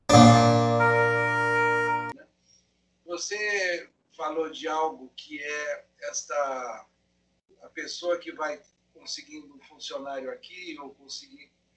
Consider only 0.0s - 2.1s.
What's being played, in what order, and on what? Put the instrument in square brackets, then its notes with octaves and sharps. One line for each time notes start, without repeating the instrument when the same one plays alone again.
[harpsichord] A#2 D4
[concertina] A#4